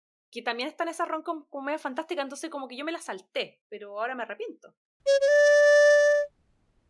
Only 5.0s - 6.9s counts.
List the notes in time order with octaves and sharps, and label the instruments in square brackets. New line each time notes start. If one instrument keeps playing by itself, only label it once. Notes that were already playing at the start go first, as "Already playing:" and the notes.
[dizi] C#5
C#5
D5